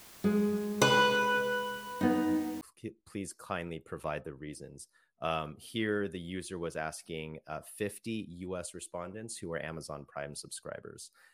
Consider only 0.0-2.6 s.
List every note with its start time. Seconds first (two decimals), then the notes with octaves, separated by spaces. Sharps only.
0.24 G#3
0.82 B4
2.01 B3 D#4